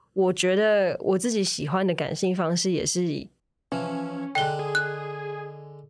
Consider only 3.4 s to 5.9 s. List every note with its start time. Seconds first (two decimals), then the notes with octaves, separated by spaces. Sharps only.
3.72 E3 F3 C#4
4.35 D3 G#3 G5 F#6 G7
4.59 G#4
4.75 F#6